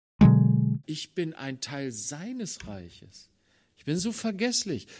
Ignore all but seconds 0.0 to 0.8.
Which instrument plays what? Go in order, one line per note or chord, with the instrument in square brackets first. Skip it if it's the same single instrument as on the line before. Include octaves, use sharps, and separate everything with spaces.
[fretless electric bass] B2 D3 F#3 G#3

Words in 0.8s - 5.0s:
Ich bin ein Teil seines Reiches. Ich bin so vergesslich.